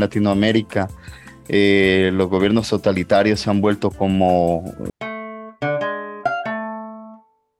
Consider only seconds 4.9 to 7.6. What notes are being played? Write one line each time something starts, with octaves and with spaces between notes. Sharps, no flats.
A3
D3
G#3
F5
A3